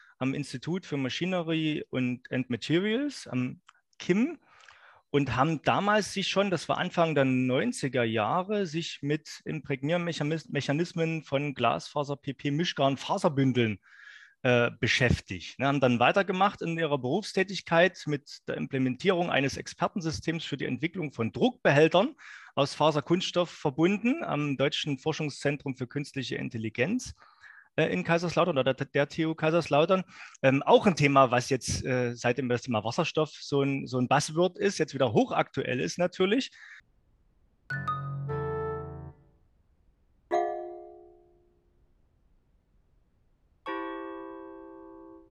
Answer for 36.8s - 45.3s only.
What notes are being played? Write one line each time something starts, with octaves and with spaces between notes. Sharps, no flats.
F#1 C#3 F#6 A6
D#6
E2 G4 A4 G#5
F4 G#4 D#5 F5 F#5 D6
E4 G4 C5 A5 C#6